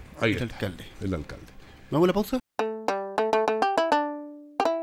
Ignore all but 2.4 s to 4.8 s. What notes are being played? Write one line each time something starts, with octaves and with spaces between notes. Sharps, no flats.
A3
G3
A3
A3
A3
G4
E4
D4
G4
E4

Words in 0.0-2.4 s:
Ahí el está, alcalde. El alcalde. ¿Vamos a la pausa?